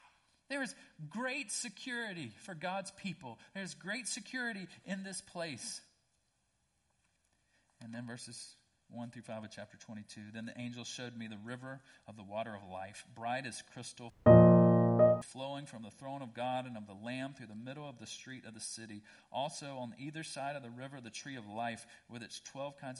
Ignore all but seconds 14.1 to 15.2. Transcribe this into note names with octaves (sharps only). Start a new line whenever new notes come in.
A#2 F3 D#5
D#5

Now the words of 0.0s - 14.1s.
There is great security for God's people. There's great security in this place. And then verses 1 through 5 of chapter 22. Then the angel showed me the river of the water of life, bright as crystal,